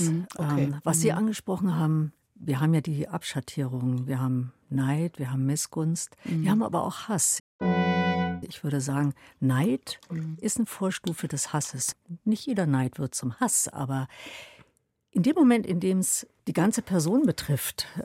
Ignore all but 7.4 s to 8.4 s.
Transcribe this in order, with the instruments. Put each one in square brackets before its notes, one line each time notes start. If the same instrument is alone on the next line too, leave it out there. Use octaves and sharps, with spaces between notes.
[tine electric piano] F2 [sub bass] F#3 [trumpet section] B4 F#5